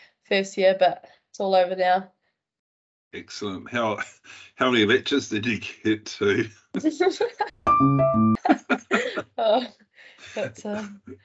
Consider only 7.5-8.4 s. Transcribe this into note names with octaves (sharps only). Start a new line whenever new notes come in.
D6
C#3
E5
A2